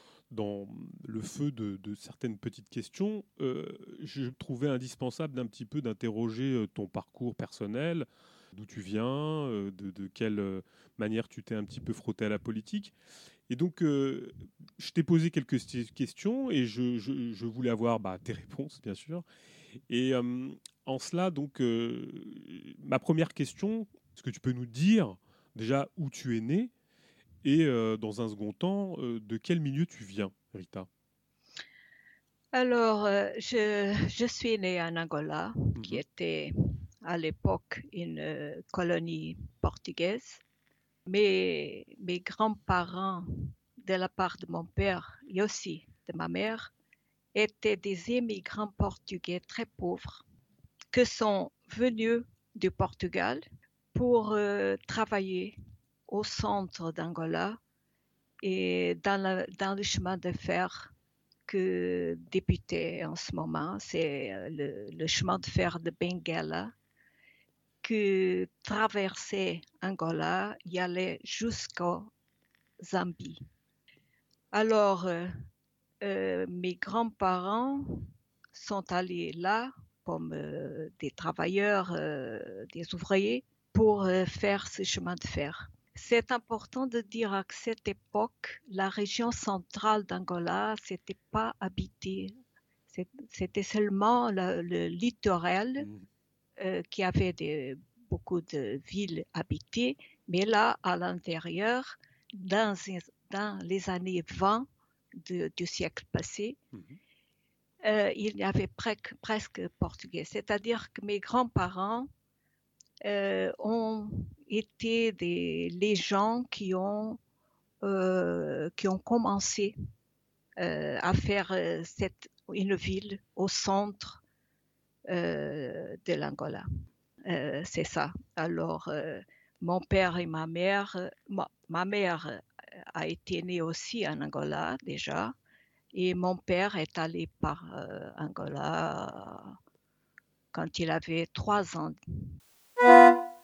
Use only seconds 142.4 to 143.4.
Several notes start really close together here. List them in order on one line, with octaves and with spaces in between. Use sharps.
B4 B3 F4